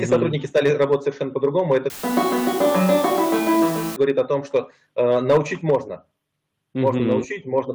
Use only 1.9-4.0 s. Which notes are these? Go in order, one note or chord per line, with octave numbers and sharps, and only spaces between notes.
B3
F#4
B3
F#4
D4
F#3
D4
F#4
E4
A3
E4
E3
A3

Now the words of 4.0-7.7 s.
говорит о том, что э, научить можно. Можно mm-hmm. научить, можно